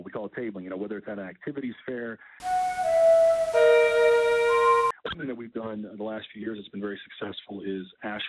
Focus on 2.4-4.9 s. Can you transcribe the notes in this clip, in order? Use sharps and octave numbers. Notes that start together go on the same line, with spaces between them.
F#5
E5
A#4 D#5
C6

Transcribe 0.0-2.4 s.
We call it tabling. You know, whether it's at an activities fair.